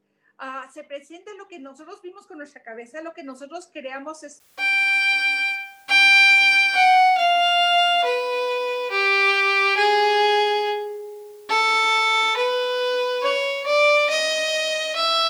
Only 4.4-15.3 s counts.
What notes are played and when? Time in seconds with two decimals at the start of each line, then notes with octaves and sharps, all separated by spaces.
4.59 G5
5.89 G5
6.74 F#5
7.18 F5
8.04 B4
8.91 G4
9.77 G#4
11.50 A4
12.37 B4
13.22 C#5
13.66 D5
14.09 D#5
14.96 E5